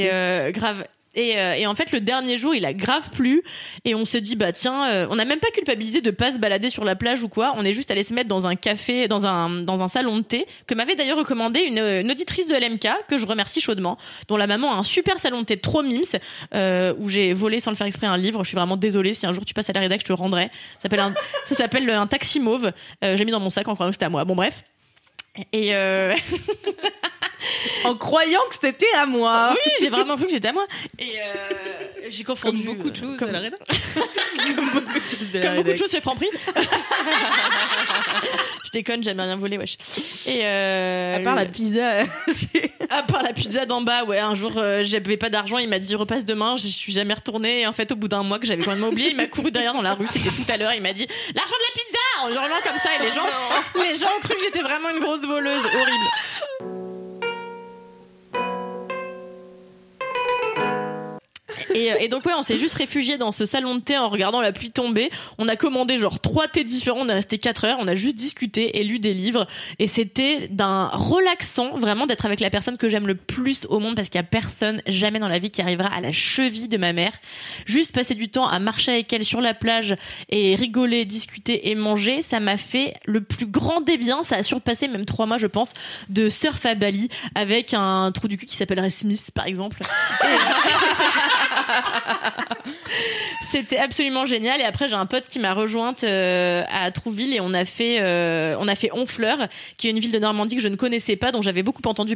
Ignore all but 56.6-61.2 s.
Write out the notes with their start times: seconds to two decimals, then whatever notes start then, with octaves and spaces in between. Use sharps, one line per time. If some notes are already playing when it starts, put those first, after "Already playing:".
Already playing: B2 F#3 A3
57.22 A#4
58.33 B2 F#3 A#3 B4
58.90 C5
60.01 C5
60.15 B4
60.28 B4
60.42 A4
60.56 D#3 G#3 B3 B4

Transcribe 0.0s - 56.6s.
Et euh, grave. Et, euh, et en fait, le dernier jour, il a grave plu. Et on se dit, bah tiens, euh, on n'a même pas culpabilisé de pas se balader sur la plage ou quoi. On est juste allé se mettre dans un café, dans un, dans un salon de thé, que m'avait d'ailleurs recommandé une, une auditrice de LMK, que je remercie chaudement, dont la maman a un super salon de thé trop mims, euh, où j'ai volé sans le faire exprès un livre. Je suis vraiment désolée. Si un jour tu passes à la rédac, je te le rendrai. Ça s'appelle un, ça s'appelle un taxi mauve. Euh, j'ai mis dans mon sac en croyant que c'était à moi. Bon, bref. Et euh... En croyant que c'était à moi. Oui, j'ai vraiment cru que c'était à moi. Et euh, j'ai confondu Comme beaucoup de choses comme, à la rédac. Comme beaucoup de choses de la comme beaucoup de choses chez Franprix. je déconne, j'aime rien voler, wesh. Et euh, À part la pizza. à part la pizza d'en bas, ouais. Un jour, euh, j'avais pas d'argent, il m'a dit repasse demain. Je suis jamais retournée. Et en fait, au bout d'un mois que j'avais complètement oublié, il m'a couru derrière dans la rue. C'était tout à l'heure. Il m'a dit l'argent de la pizza en hurlant comme ça. Et les gens, les gens ont cru que j'étais vraiment une grosse voleuse, horrible.